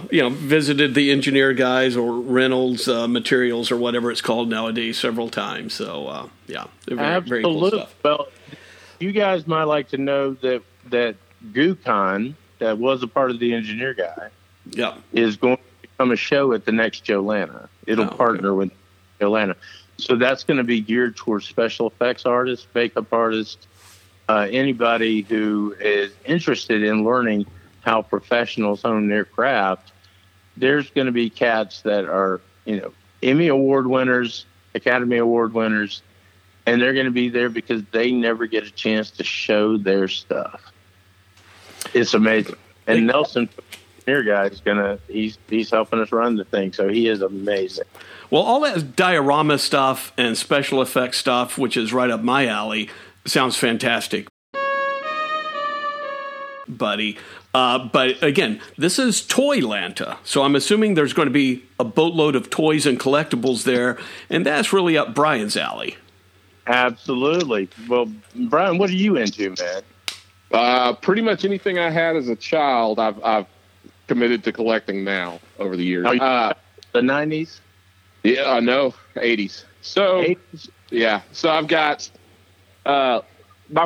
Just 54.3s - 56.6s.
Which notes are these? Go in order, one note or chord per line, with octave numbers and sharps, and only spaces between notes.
C#5
D#5
D5
C#5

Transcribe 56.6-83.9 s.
buddy. Uh, but again, this is Toylanta, so I'm assuming there's going to be a boatload of toys and collectibles there, and that's really up Brian's alley. Absolutely. Well, Brian, what are you into, man? Uh, pretty much anything I had as a child, I've, I've committed to collecting now over the years. Uh, The nineties, yeah, I know, 80s. So, eighties. yeah. So I've got, uh, my